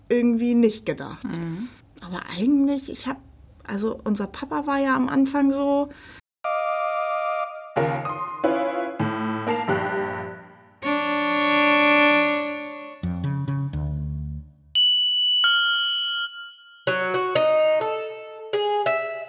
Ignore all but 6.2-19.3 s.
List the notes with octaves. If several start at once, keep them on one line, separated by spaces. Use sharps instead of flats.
D#5 F5 D6
D#2 C#3 F4 A#4
C6 D#6
C#4 E4 F4 B4 C#5
A2
A#3 A#4 A5 C7 F7
A#1 G2 G4 F#6
D4 C#5
F2
C#3
C#3
D2
F#7
F6
F#3
F#4
D#4
A4
G#4
E5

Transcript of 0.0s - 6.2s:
irgendwie nicht gedacht. Aber eigentlich, ich habe also unser Papa war ja am Anfang so,